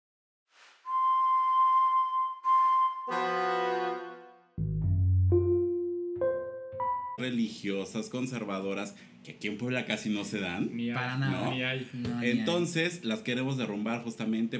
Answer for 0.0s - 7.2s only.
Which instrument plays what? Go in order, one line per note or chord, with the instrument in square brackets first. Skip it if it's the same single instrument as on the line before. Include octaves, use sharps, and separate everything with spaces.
[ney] C6
C6
[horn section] F3 B3 F#4
[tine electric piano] G#1
F#2
F4
C5
B5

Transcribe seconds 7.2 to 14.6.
religiosas, conservadoras, que aquí en Puebla casi no se dan. Ni hay, Para nada. no, ni hay. No, ni hay. Entonces las queremos derrumbar justamente